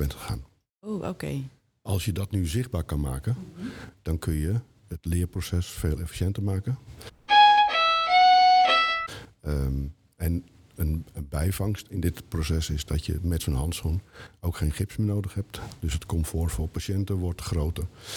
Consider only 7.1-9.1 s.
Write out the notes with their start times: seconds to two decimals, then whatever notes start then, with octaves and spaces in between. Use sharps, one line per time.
7.29 G#5
7.69 E5
8.08 F#5
8.66 E5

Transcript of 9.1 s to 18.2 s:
Ehm, en een, een bijvangst in dit proces is dat je met zo'n handschoen ook geen gips meer nodig hebt. Dus het comfort voor patiënten wordt groter.